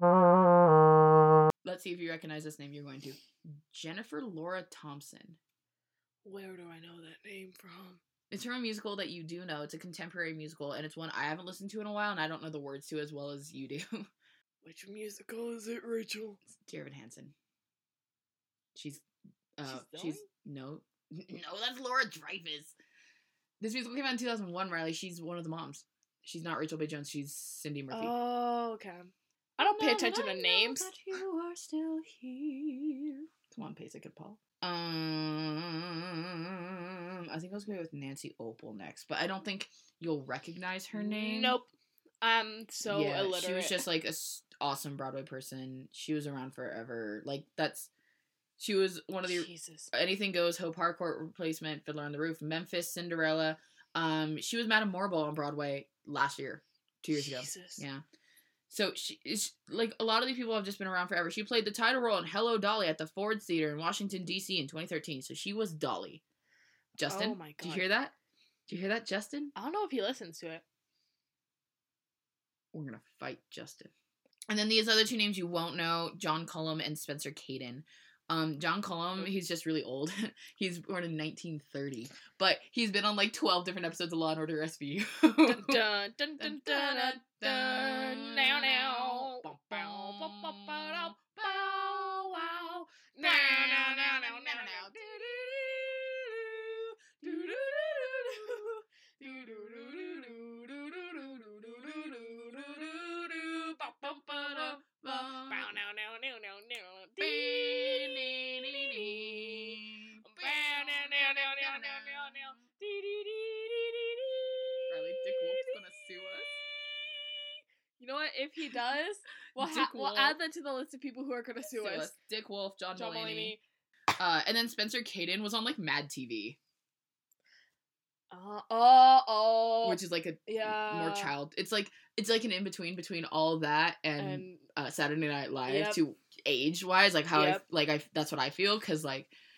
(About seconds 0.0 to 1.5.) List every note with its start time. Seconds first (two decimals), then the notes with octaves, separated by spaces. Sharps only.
0.01 F3
0.12 F#3
0.23 F3
0.33 F#3
0.45 F3
0.68 D#3